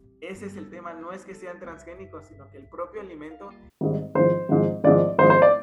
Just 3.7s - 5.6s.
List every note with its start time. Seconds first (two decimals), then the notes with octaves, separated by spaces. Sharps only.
3.81 G#1 G#2 G3
4.15 G#1 G#2 F3 C5
4.49 G#1 G#2 F3
4.84 G#1 G#2 F3 D5
5.18 G#1 G#2 F3 C5
5.30 C5
5.42 D5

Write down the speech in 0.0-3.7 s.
Ese es el tema, no es que sean transgénicos, sino que el propio alimento